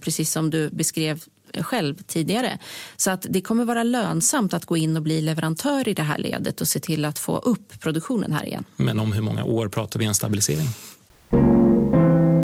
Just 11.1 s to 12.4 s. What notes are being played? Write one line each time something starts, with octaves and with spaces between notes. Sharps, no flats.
C#2 F#3 A#3
E3 C4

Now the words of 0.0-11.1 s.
Precis som du beskrev själv tidigare. Så att det kommer vara lönsamt att gå in och bli leverantör i det här ledet och se till att få upp produktionen här igen. Men om hur många år pratar vi en stabilisering?